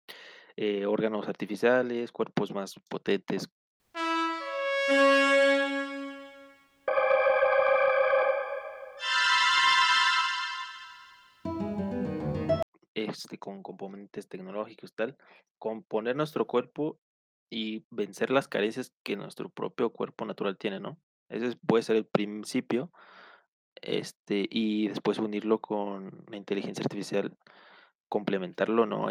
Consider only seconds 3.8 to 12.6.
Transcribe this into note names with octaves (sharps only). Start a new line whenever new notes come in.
E4
C#5
C#4
C5 C#5 D#5 G5 G#5 D6
B5 C6 E6 F6 G6 A6
E4
G#3
G3
B3
D#3
D2
D#3
E5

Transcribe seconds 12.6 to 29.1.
este, con componentes tecnológicos, tal, componer nuestro cuerpo y vencer las carencias que nuestro propio cuerpo natural tiene, ¿no? Ese es puede ser el principio, este, y después unirlo con la inteligencia artificial, complementarlo, ¿no?